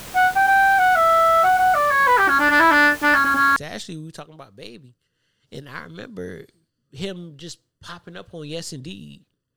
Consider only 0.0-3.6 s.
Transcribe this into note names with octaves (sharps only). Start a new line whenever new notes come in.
F#5
G5
G5
F#5
E5
F#5
F#5
D5
C#5
B4
G4
C#4
D4
D4
E4
D4
D4
C#4
C#4
C#4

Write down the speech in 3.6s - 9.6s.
to actually we were talking about baby. And I remember him just popping up on Yes Indeed.